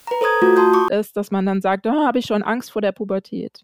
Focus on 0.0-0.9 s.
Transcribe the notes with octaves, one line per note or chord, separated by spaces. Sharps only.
B4 A#5
A4 C5 A#5 D#6 G#6
A3 F4 F#4
A5 C6 D#6 G6
C#6 D6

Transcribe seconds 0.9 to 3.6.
ist, dass man dann sagt, oh, habe ich schon Angst vor der Pubertät.